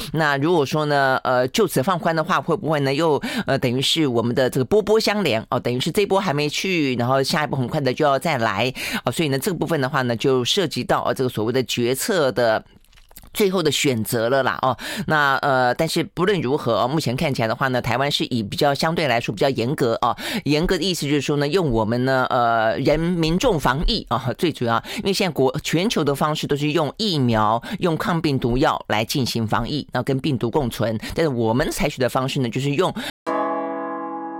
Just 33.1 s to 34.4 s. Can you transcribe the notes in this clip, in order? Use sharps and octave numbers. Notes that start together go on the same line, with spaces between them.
E3 G#3 C#4